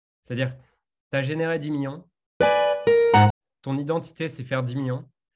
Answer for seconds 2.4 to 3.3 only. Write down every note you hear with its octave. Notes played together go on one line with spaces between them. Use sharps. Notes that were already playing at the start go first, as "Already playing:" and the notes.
B4 D5 G#5
A#4
G#2 F#5 A#5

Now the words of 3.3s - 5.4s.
ton identité, c'est faire 10 millions,